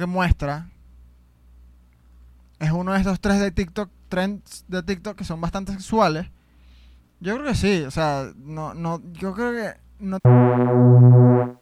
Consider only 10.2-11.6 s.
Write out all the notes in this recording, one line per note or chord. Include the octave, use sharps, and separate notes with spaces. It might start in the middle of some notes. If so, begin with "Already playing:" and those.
B2